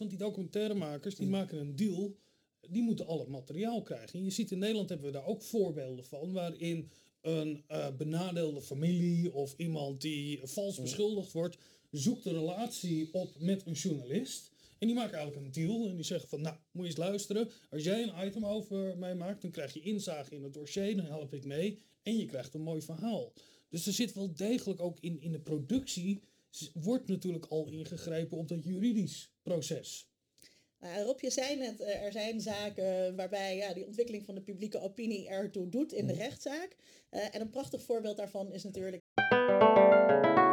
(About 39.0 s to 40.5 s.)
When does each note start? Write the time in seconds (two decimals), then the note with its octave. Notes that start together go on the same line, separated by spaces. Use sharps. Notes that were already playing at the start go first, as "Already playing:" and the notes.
39.18 G5
39.31 B3
39.48 G3
39.61 A3
39.76 G3
39.92 F5
40.09 C#3
40.24 E4
40.37 F#4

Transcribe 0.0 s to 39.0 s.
want die documentairemakers die mm. maken een deal die moeten al het materiaal krijgen. En je ziet in Nederland hebben we daar ook voorbeelden van, waarin een uh, benadeelde familie of iemand die vals beschuldigd wordt, zoekt een relatie op met een journalist. En die maken eigenlijk een deal en die zeggen van, nou, moet je eens luisteren. Als jij een item over mij maakt, dan krijg je inzage in het dossier, dan help ik mee. En je krijgt een mooi verhaal. Dus er zit wel degelijk ook in, in de productie, wordt natuurlijk al ingegrepen op dat juridisch proces. Nou, Rob, je zei net, eh, er zijn zaken waarbij ja, die ontwikkeling van de publieke opinie ertoe doet in de mhm. rechtszaak. Uh, en een prachtig voorbeeld daarvan is natuurlijk